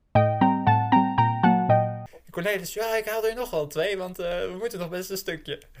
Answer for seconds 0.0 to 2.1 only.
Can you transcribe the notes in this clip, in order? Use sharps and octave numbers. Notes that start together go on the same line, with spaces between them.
A2 D#5 G5
G3 C4 G5 A#5
A2 F#5 A5
G3 C4 G5 A#5
A#2 G5 A#5
F#3 A#3 F#5 A5
A#2 D#5 G5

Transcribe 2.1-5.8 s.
En Cornelis, ja, ik haal er nog wel twee, want eh, we moeten nog best een stukje.